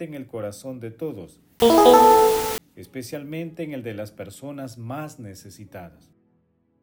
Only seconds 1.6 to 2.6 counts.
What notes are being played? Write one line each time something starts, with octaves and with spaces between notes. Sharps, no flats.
A#3
E4
G#4
B3
A4